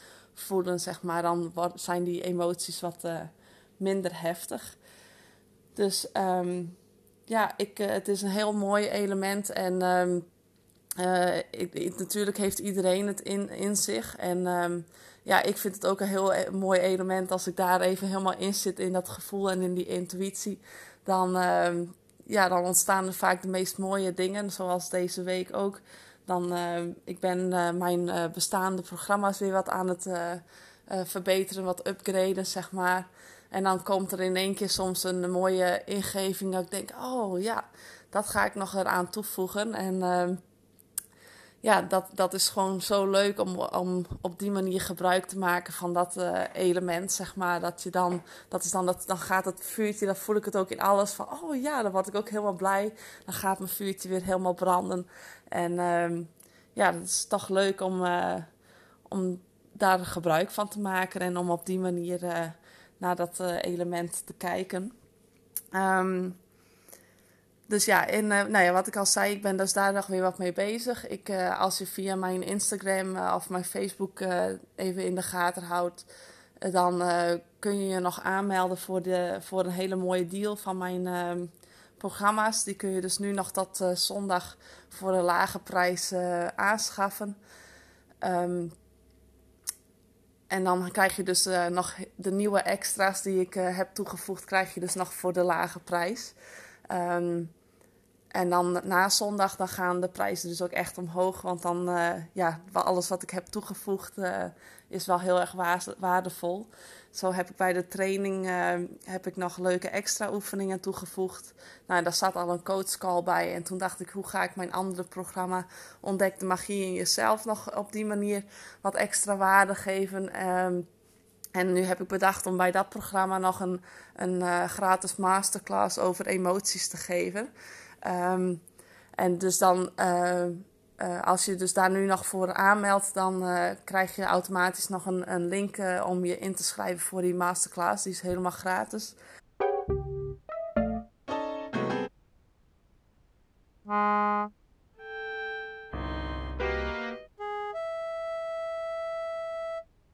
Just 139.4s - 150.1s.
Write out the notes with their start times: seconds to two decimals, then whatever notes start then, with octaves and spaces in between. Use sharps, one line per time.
139.60 G4 G#4 B4 C#5 F#5 G5
139.88 G#1 C#2 G4
140.49 D#5 E5
140.76 A#1 A3 D5 D#5 F5
141.28 C#4 D#4 A4 D5 D#5 A5
141.73 C3 E3 F#3 G#3 A3 B3
141.89 G3 B3 C4 G#4 A4
143.88 G#3
144.99 A4 G5
145.93 G1 C2 D#4 C6
146.60 A#3 F#4 G4 B4 D#5
147.40 G#4
147.74 E5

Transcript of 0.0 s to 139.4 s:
voelen, zeg maar. Dan zijn die emoties wat minder heftig. Dus um, ja, ik, het is een heel mooi element en... Ik, natuurlijk heeft iedereen het in, in zich. En um, ja, ik vind het ook een heel e-, mooi element als ik daar even helemaal in zit in dat gevoel en in die intuïtie. Dan, ja, dan ontstaan er vaak de meest mooie dingen, zoals deze week ook. Dan, uh, ik ben uh, mijn uh, bestaande programma's weer wat aan het verbeteren, wat upgraden, zeg maar. En dan komt er in één keer soms een mooie ingeving dat ik denk, oh ja, dat ga ik nog eraan toevoegen. En ehm, ja, dat, dat is gewoon zo leuk om, om op die manier gebruik te maken van dat uh, element, zeg maar. Dat je dan, dat is dan, dat, dan gaat het vuurtje, dan voel ik het ook in alles van, oh ja, dan word ik ook helemaal blij. Dan gaat mijn vuurtje weer helemaal branden. En uh, ja, dat is toch leuk om, uh, om daar gebruik van te maken en om op die manier uh, naar dat element te kijken. Um, dus ja, en uh, nou ja, wat ik al zei, ik ben dus daar nog weer wat mee bezig. Ik, uh, als je via mijn Instagram uh, of mijn Facebook even in de gaten houdt, dan kun je je nog aanmelden voor, de, voor een hele mooie deal van mijn ehm, programma's. Die kun je dus nu nog tot zondag voor een lage prijs aanschaffen. Um, en dan krijg je dus nog de nieuwe extra's die ik heb toegevoegd, krijg je dus nog voor de lage prijs. Um, en dan na zondag dan gaan de prijzen dus ook echt omhoog. Want dan, uh, ja, alles wat ik heb toegevoegd uh, is wel heel erg waardevol. Zo heb ik bij de training uh, heb ik nog leuke extra oefeningen toegevoegd. Nou, daar zat al een coachcall bij. En toen dacht ik, hoe ga ik mijn andere programma Ontdek de Magie in Jezelf nog op die manier wat extra waarde geven. Um, en nu heb ik bedacht om bij dat programma nog een, een gratis masterclass over emoties te geven. Um, en dus dan, uh, uh, als je dus daar nu nog voor aanmeldt, dan uh, krijg je automatisch nog een, een link om je in te schrijven voor die masterclass. Die is helemaal gratis.